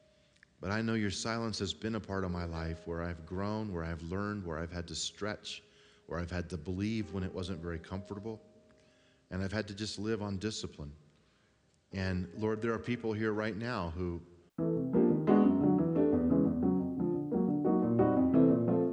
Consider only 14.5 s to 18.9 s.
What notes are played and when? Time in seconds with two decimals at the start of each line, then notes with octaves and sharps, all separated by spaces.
14.58 E3 A3
14.76 C3
14.93 F3 A#3 D4 G4
15.10 D#3
15.27 G#3 B3 D4 F#4
15.44 F#2
15.61 D3 F#3
15.78 E3
15.95 A3 D4 G4
16.12 E2
16.29 C#3 E3 G#3 C#4
16.45 E2
16.63 C#3 F#3
16.79 F2
16.97 D3 F3
17.14 D3
17.31 F#3 A#3
17.48 D3
17.65 F#3 A#3 D#4 F#4
17.82 A#2
17.99 G3 C4 D#4 F#4
18.17 F2
18.33 C3 E3 A3 C4
18.50 A#2
18.68 F3 A3 C4 F4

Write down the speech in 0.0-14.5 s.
But I know your silence has been a part of my life where I've grown, where I've learned, where I've had to stretch, where I've had to believe when it wasn't very comfortable, and I've had to just live on discipline. And Lord, there are people here right now who